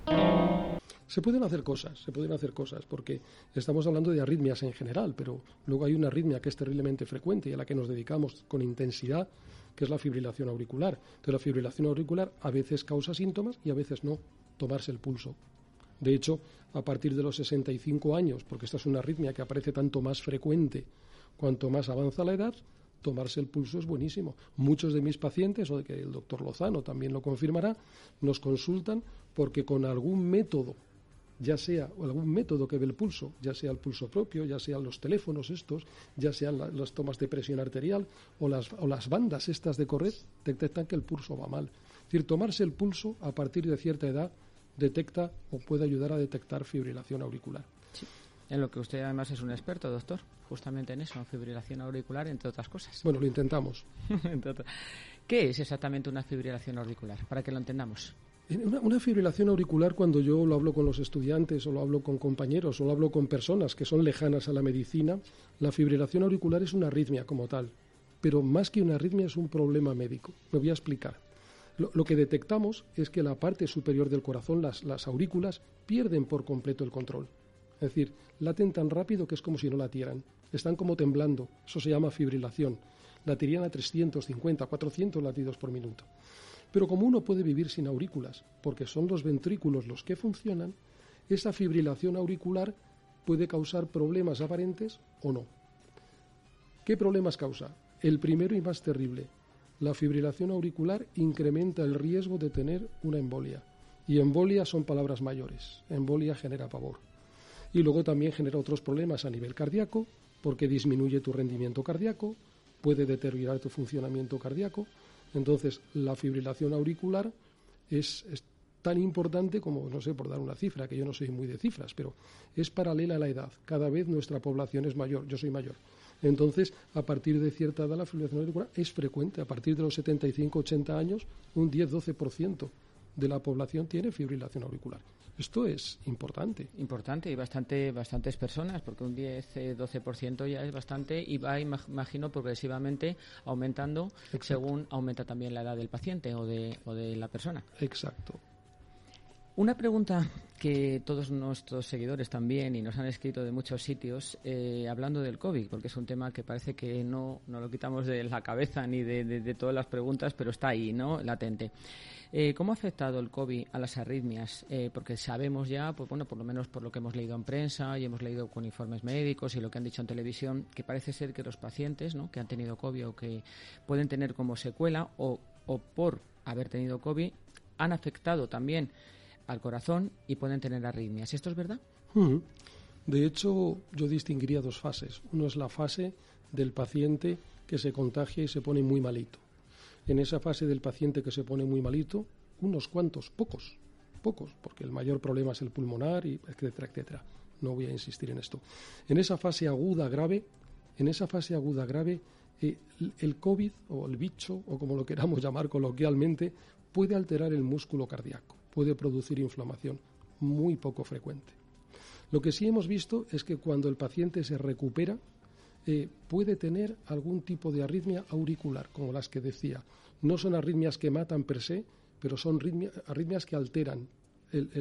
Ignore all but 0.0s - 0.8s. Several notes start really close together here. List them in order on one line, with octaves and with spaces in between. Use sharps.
D#4 E3 C#4 G3 F3